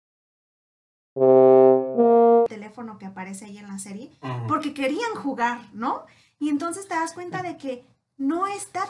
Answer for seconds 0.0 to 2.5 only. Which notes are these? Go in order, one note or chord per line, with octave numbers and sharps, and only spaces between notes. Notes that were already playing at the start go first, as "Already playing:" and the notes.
C3
A#3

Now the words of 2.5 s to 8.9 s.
teléfono que aparece ahí en la serie porque querían jugar, ¿no? Y entonces te das cuenta de que no está